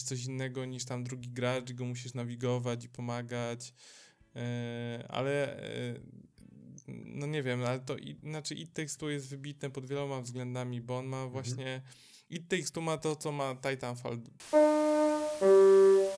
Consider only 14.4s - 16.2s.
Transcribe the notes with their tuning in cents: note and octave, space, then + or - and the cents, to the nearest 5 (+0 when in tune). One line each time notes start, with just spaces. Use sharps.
D#4 -45
G3 -20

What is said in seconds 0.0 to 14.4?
coś innego niż tam drugi gracz i go musisz nawigować i pomagać, yy, ale yy, no nie wiem, ale to i, znaczy It Takes Two jest wybitne pod wieloma względami, bo on ma właśnie It Takes Two ma to, co ma Titanfall,